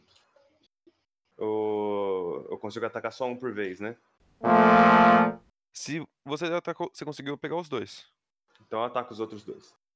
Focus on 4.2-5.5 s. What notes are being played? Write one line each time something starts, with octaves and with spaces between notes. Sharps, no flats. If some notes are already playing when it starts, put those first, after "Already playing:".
A#2 F3 A3